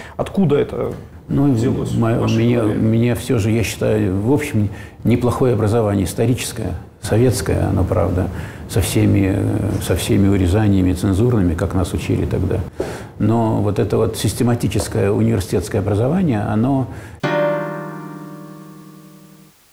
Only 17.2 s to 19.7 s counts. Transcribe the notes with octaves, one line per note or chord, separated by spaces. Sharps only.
D#3 F#3 G3 D4 F4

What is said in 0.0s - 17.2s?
Откуда это Ну, взялось? мо- у меня, у меня все же, я считаю, в общем, неплохое образование историческое, советское, оно, правда, со всеми, э, со всеми урезаниями цензурными, как нас учили тогда. Но вот это вот систематическое университетское образование, оно